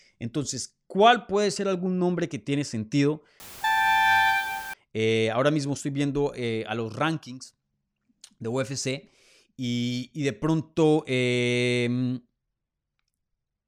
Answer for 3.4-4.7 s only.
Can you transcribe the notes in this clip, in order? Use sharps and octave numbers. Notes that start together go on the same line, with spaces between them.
G5 A5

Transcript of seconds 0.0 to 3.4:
Entonces, ¿cuál puede ser algún nombre que tiene sentido?